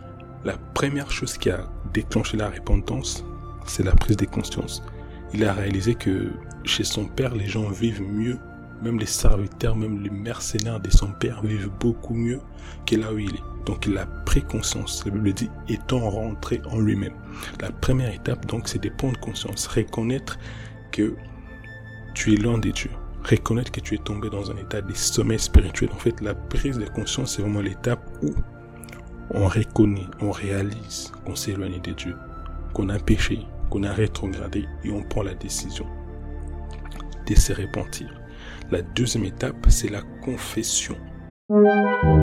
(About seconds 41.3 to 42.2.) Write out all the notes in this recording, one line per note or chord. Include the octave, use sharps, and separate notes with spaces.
G#3
G5
B4
D#2